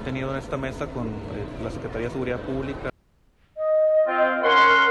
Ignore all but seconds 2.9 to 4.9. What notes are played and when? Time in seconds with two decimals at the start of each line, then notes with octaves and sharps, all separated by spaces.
3.57 D#5
4.07 C4 F4
4.43 C#4 A#4 F#5 C6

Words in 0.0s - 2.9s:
ha tenido en esta mesa con eh, la Secretaría de Seguridad Pública,